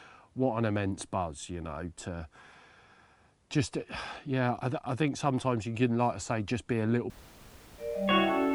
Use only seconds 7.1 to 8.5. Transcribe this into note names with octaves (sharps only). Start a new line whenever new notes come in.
A#4 D5
G3 D5 D#5
E4 F#4 C#5 E5 G5
C#4 F#4 A4 D5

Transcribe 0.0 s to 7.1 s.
what an immense buzz, you know, to just uh, yeah I, th- I, think sometimes you can like I say just be a little